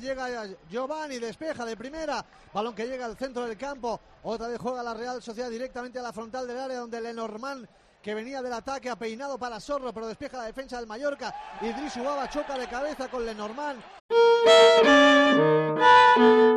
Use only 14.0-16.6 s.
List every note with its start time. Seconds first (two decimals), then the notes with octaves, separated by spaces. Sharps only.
14.12 A#4
14.47 A#4 E5
14.85 C#4 D5
15.36 D#3
15.80 B4 A5
16.19 B3 A4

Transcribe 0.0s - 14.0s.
Llega Giovanni, despeja de primera. Balón que llega al centro del campo. Otra vez juega la Real Sociedad directamente a la frontal del área donde Lenormand que venía del ataque ha peinado para Zorro, pero despeja la defensa del Mallorca. Idris Ubaba choca de cabeza con Lenormand.